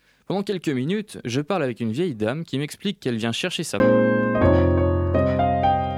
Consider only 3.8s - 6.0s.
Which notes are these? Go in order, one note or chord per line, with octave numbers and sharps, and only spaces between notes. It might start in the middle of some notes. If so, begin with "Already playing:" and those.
Already playing: A#2 G#3 C4 D#4 C5
D#5
F2 C3 F3 C4 D#4 C#5
C#5
C3 G3 C4 D#5
F5
G5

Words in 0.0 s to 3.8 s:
Pendant quelques minutes, je parle avec une vieille dame qui m'explique qu'elle vient chercher sa